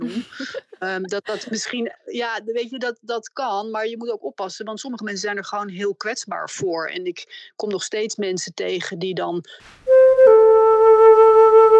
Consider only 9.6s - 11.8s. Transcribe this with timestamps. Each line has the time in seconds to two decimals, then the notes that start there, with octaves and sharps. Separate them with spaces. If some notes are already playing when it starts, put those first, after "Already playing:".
9.88 C5
10.17 C5
10.27 A4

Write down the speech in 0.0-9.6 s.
noem. um, dat dat misschien, ja, weet je, dat, dat kan. Maar je moet ook oppassen, want sommige mensen zijn er gewoon heel kwetsbaar voor. En ik kom nog steeds mensen tegen die dan,